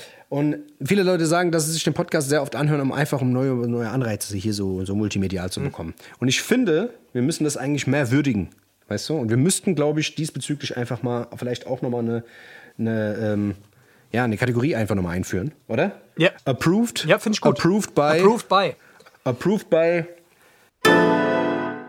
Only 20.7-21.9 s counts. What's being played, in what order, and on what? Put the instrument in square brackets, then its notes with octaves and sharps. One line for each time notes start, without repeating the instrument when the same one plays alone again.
[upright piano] D#1 G#3 B3 [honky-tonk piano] F3 D4 [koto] A4 [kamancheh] B4 E5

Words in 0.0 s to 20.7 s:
Und viele Leute sagen, dass sie sich den Podcast sehr oft anhören, um einfach um neue, neue Anreize hier so, so multimedial zu bekommen. Und ich finde, wir müssen das eigentlich mehr würdigen. Weißt du? Und wir müssten, glaube ich, diesbezüglich einfach mal vielleicht auch nochmal eine, eine, ähm, ja, eine Kategorie einfach nochmal einführen, oder? Ja. Approved. Ja, finde ich gut. Approved by. Approved by. Approved by